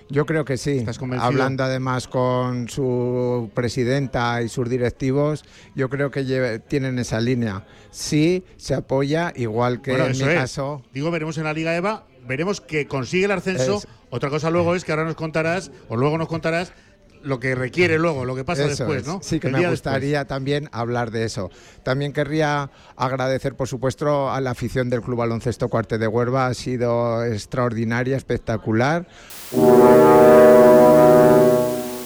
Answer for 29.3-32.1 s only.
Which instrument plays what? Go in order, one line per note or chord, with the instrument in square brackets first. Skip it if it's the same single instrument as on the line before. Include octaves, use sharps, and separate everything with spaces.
[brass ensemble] D#2 B2